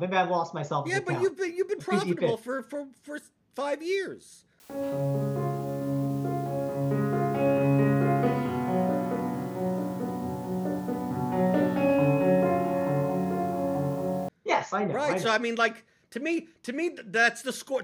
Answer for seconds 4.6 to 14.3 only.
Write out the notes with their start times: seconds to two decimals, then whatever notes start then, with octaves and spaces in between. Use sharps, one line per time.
4.70 C#4
4.92 C#3
5.14 G#3
5.36 F4
5.58 C#4
5.81 C#3
6.02 G#3
6.24 F4
6.46 C#4
6.68 C#3
6.91 G#3
7.13 F4
7.35 C#4
7.57 C#3
7.79 G#3
8.01 F4
8.23 B3
8.45 B2
8.67 F#3
8.89 D4
9.11 B3
9.34 B2
9.55 F#3
9.78 D4
10.00 B3
10.22 B2
10.44 F#3
10.65 D4
10.88 B3
11.11 B2
11.32 F#3
11.54 D4
11.76 C#4
11.98 D3
12.20 F#3
12.42 F4
12.65 C#4
12.86 D3
13.09 F#3
13.31 F4
13.53 C#4
13.75 D3
13.97 F#3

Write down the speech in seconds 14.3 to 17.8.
yes, I know. Right. I So. I mean, like to me, to me, that's the score.